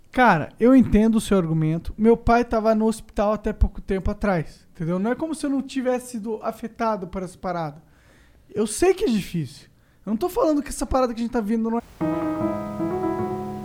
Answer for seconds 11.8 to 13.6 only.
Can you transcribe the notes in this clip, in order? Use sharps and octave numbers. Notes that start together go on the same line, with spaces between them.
E3 D#4
E4
D#4
D#4
G#2 E4
E3 E4
F#4
E4
G#2 F#4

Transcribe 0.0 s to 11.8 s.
Cara, eu entendo o seu argumento. Meu pai tava no hospital até pouco tempo atrás, entendeu? Não é como se eu não tivesse sido afetado por essa parada. Eu sei que é difícil. Eu não tô falando que essa parada que a gente tá vendo não